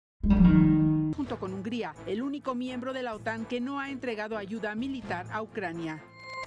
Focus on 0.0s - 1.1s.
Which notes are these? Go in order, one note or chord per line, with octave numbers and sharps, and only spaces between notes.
G#3
G3
F3
D#3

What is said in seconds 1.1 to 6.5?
junto con Hungría el único miembro de la OTAN que no ha entregado ayuda militar a Ucrania.